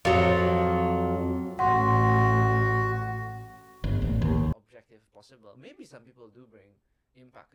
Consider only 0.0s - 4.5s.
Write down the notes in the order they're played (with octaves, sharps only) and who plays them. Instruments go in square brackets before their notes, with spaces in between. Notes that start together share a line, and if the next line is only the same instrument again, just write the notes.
[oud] F2 F#3
[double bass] A1 [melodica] F#4 [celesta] F#5 C6
[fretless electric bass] G1
A1
D#2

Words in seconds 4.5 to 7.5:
objective possible, maybe some people do bring impact.